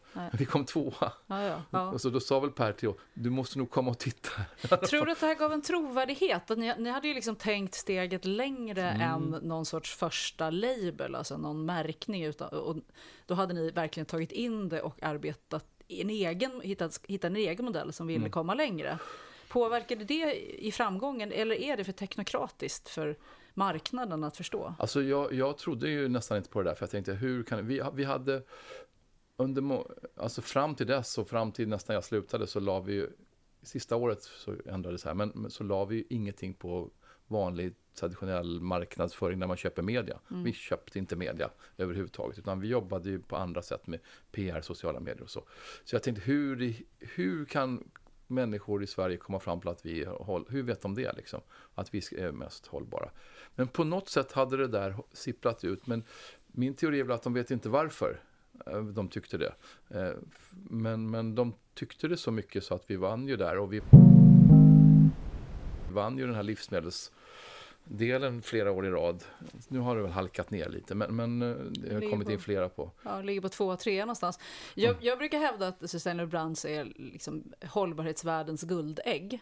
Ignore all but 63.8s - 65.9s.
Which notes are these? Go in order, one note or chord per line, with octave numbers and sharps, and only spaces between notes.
C3 D#3 F#3 A#3
D#3 G#3 C4